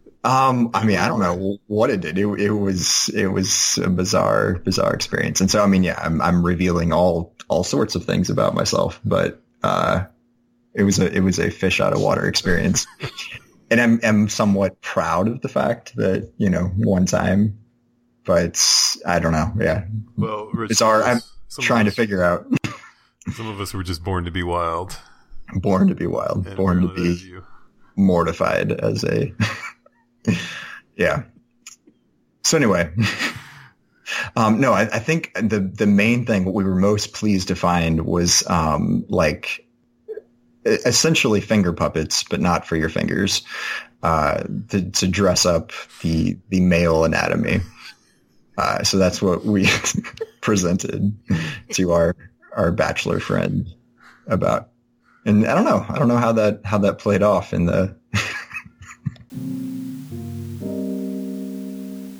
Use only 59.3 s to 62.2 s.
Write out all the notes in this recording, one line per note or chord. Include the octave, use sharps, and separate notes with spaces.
B2 D3 F#3 A#3 C4
G2 C#3 A#3 F4
G3 C4 C#4 G4 A#4 D#5